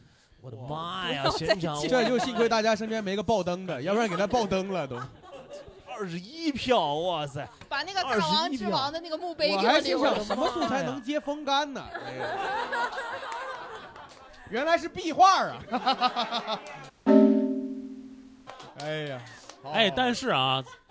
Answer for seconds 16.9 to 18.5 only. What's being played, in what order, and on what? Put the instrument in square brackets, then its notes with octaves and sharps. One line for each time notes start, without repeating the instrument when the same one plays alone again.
[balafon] A3 C4 C#4 G4 D5 D#5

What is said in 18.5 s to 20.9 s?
哎呀，好哎，但是啊，